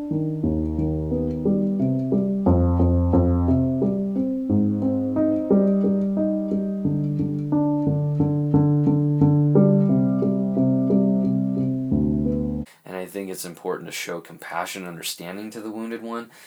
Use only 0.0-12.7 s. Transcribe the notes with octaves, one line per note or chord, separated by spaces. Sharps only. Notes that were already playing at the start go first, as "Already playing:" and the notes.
Already playing: D4
D#3
D#2
D#3
B3
G3
C3
G3
F2
F2
F2
C3
G3
C4
G#2
C4
D#4
G3
G3
D#4
G3
D3
D3
D4
D3
D3
D3
D3
D3
G3
C3
G3
C3
G3
C3
C3
D2
B3